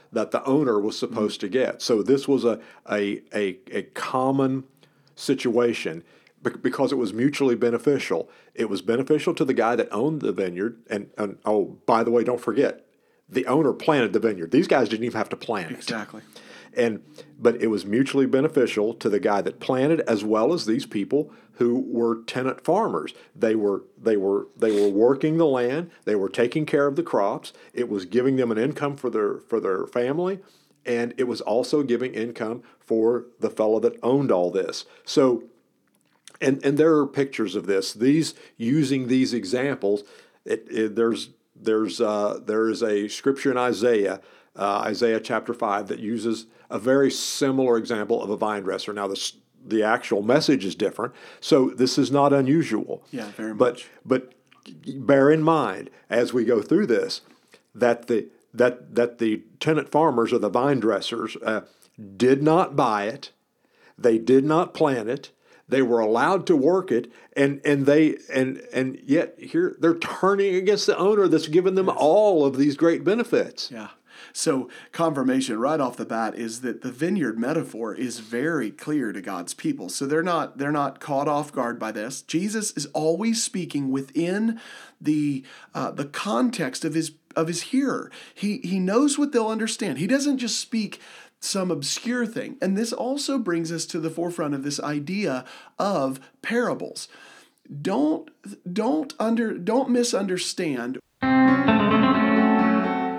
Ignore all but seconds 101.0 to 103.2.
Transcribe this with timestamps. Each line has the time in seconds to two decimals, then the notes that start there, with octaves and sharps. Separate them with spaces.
101.23 C3 C4
101.45 F#3 C#4
101.68 C3 A3
101.80 G#3
101.91 F#3 A3 C#4
102.03 C4
102.14 F#3 A3 C#4
102.36 C4 F#4 A4
102.59 F#3
102.82 C4 F#4 A4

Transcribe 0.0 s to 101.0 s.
that the owner was supposed to get. So this was a, a, a, a common situation because it was mutually beneficial. It was beneficial to the guy that owned the vineyard. And, and oh, by the way, don't forget, the owner planted the vineyard. These guys didn't even have to plant it. Exactly. And but it was mutually beneficial to the guy that planted as well as these people who were tenant farmers. They were they were they were working the land, they were taking care of the crops. It was giving them an income for their for their family, and it was also giving income for the fellow that owned all this. So and and there are pictures of this. These using these examples, it, it, there's there's uh, there is a scripture in Isaiah uh, Isaiah chapter 5 that uses a very similar example of a vine dresser. Now, the, the actual message is different, so this is not unusual. Yeah, very but, much. But bear in mind as we go through this that the that that the tenant farmers or the vine dressers uh, did not buy it, they did not plant it, they were allowed to work it, and and they and and yet here they're turning against the owner that's given them yes. all of these great benefits. Yeah. So, confirmation right off the bat is that the vineyard metaphor is very clear to God's people. So they're not they're not caught off guard by this. Jesus is always speaking within the uh, the context of his of his hearer. He he knows what they'll understand. He doesn't just speak some obscure thing. And this also brings us to the forefront of this idea of parables. Don't don't under don't misunderstand